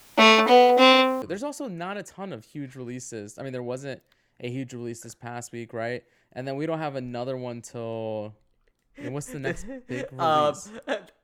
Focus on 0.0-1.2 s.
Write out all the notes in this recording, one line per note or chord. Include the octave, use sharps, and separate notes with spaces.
A3
B3
C4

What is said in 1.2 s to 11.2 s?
Um, There's also not a ton of huge releases. I mean, there wasn't a huge release this past week, right? And then we don't have another one till. Mean, what's the next big Um, release?